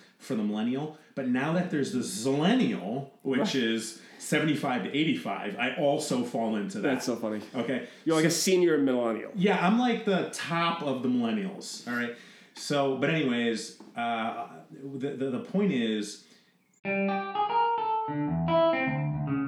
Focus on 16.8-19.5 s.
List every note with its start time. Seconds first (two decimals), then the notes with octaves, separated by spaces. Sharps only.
16.85 G3
17.08 G4
17.35 G#4
17.50 A#4
17.78 A4
18.08 D3
18.28 E2
18.48 E4
18.73 C4
18.86 D2
19.14 D2
19.27 C#3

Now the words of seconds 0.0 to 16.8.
for the millennial. But now that there's the zillennial, which Right. is 75 to 85, I also fall into that. That's so funny. Okay. You're like a senior millennial. Yeah, I'm like the top of the millennials. All right. So, but anyways, uh, the, the the point is,